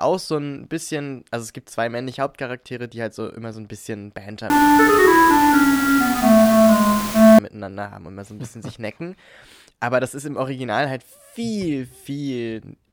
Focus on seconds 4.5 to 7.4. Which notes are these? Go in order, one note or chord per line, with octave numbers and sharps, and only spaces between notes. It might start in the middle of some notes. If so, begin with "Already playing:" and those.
Already playing: D4
A4
G#4
F#4
E4
D4
C#4
C#4
B3
B3
A3
A3
G#3
A3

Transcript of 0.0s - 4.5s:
auch so ein bisschen, also es gibt zwei männliche Hauptcharaktere, die halt so immer so ein bisschen Banter